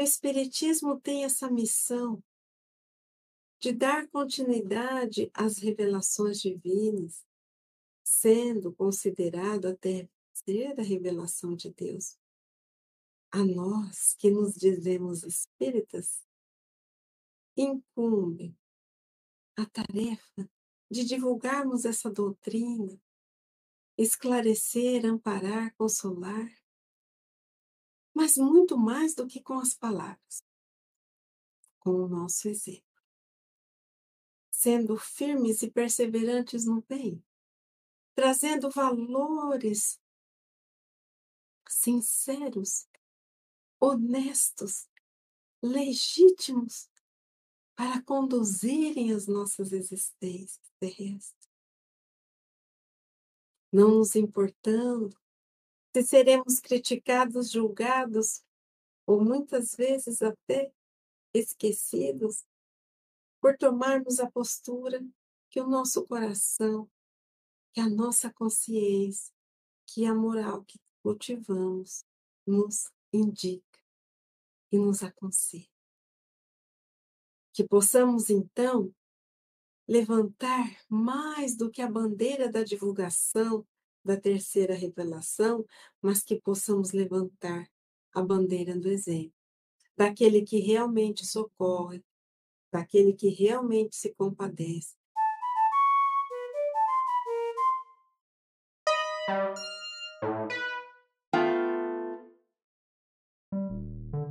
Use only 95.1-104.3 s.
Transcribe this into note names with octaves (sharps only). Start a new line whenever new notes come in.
A5
B5
A5
C#6
B4
D5
A5
C6
B5
A#4
C6
D#5 B5
G3
F6
A2
B4
A3 B3 F4 G5
G3
D#1
D3